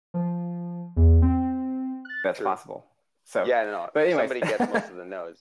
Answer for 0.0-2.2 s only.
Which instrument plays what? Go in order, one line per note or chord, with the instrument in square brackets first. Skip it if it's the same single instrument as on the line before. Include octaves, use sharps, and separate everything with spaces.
[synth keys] F3
E2
C4
F#6 A6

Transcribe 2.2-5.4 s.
that's True. possible. So yeah, no. But anyway, somebody gets most of the nodes.